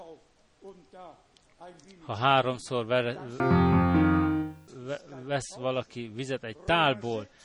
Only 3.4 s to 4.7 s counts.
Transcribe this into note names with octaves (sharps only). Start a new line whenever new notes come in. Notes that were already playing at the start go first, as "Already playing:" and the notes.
Already playing: C3 F4
F2
F2
D#3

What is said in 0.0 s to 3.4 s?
Ha háromszor